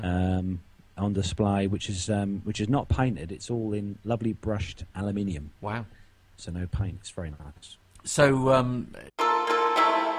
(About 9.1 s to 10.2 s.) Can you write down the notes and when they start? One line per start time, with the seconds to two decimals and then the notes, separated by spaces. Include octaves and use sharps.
9.19 A#3 F4 A4
9.47 A#3 F4 A4
9.76 C3 F3 A3 E4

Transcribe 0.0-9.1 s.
um, on display, which is um, which is not painted. It's all in lovely brushed aluminium, wow. so no paint. It's very nice. So, um,